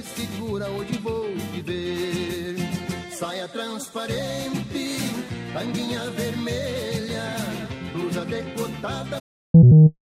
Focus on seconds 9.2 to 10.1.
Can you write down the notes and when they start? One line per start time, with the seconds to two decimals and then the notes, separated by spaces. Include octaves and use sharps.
9.54 E3
9.63 B2
9.71 D#3